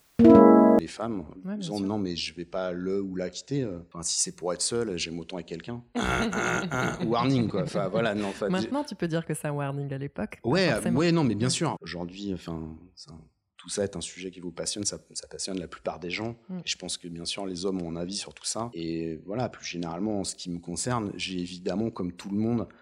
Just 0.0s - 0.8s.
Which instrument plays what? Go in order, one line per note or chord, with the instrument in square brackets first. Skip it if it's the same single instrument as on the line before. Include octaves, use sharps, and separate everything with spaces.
[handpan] A#3
E4
C#4
G#3